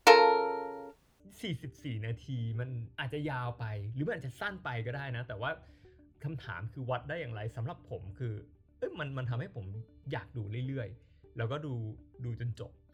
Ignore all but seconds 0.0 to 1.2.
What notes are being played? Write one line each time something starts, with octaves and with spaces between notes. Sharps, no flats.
C#3 F4 A4 A#4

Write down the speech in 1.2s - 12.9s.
44 นาทีมันอาจจะยาวไป หรือมันอาจจะสั้นไปก็ได้นะ แต่ว่า คำถามคือวัดได้อย่างไรสำหรับผมคือเอ้ยมันมันทำให้ผมอยากดูเรื่อยๆ แล้วก็ดูดูจนจบ